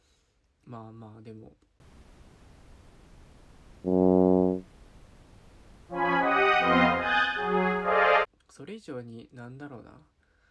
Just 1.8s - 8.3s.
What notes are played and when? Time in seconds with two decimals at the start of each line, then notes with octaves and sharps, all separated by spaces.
3.86 F#2
5.89 F3 C#4 G#5 B5
6.18 G4 D#5 F#5 D#6
6.59 F2 B3 C4 D#5 F5 C6
6.97 G#5 D#6 F#6 G6 A6
7.36 F#3 G#4
7.81 G#4 A4 C5 D5 D#5 F5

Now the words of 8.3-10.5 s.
それ以上になんだろうな。